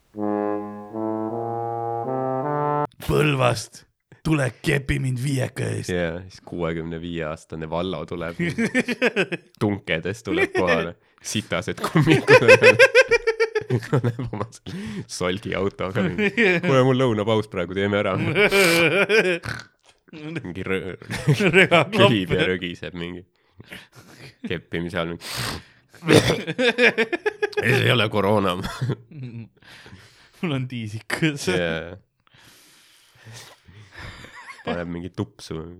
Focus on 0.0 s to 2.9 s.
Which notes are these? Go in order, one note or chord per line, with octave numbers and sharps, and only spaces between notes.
G#2
A2
A#2
C3
D3